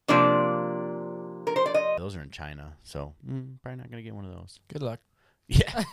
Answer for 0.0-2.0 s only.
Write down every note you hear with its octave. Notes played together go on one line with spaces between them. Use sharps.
C3 F3 A#3 D4 D5
A#4
C5
D5
D#5